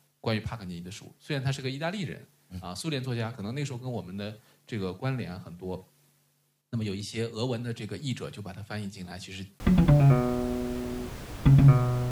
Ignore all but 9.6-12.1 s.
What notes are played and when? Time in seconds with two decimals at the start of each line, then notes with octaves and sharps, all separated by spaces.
9.67 F#3
9.78 E3
9.88 D3
10.00 C#3
10.10 B2
11.46 C#3
11.58 C#3
11.68 B2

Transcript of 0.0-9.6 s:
关于帕格尼尼的书，虽然他是个意大利人啊，苏联作家，可能那时候跟我们的这个关联很多。那么有一些俄文的这个译者就把它翻译进来，其实